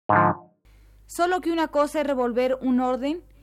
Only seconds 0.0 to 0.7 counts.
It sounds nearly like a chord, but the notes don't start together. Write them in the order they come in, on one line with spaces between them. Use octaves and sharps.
G#2 D3 F3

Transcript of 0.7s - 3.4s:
Solo que una cosa es revolver un orden